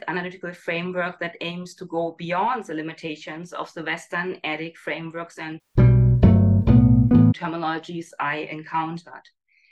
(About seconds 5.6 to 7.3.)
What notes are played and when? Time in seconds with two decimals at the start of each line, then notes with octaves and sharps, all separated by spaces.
5.77 B1 B2 G3
6.22 G1 G2 F#3 A3
6.66 B1 A2 G3 B3
7.11 A2 E3 B3